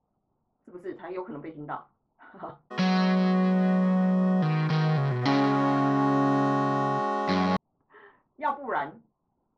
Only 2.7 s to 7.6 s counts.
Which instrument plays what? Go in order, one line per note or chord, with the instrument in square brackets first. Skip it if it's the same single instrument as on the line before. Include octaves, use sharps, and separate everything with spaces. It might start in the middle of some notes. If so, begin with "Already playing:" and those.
Already playing: [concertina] G#3 B3 F#4 D#5
[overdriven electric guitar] F#3
D#3
D#3
C#3
B2
[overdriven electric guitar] C#3 [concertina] G#3 C#4 F#4
[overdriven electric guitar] F#2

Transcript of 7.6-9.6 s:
要不然